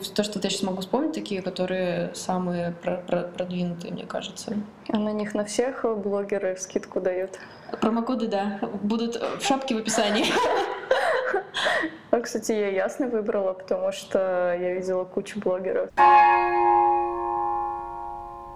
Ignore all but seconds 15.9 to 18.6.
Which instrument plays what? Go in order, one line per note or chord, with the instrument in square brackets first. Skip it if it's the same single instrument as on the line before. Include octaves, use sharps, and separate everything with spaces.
[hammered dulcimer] F4 C#5 G#5 A#5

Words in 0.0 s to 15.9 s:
то, что я сейчас могу вспомнить, такие, которые самые про про продвинутые, мне кажется. А на них на всех блогеры скидку дают? Промокоды, да, будут в шапке в описании. А, кстати, я ясно выбрала, потому что я видела кучу блогеров